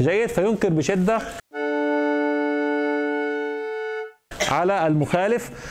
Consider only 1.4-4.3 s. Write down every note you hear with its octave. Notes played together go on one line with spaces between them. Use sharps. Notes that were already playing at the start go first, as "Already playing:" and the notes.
D4 A4 F#5